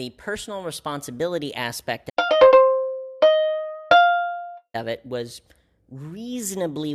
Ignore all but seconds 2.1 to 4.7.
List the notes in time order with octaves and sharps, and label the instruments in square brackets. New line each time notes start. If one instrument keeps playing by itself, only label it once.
[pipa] F5
D#5
C5
C5
D#5
F5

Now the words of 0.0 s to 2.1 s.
the personal responsibility aspect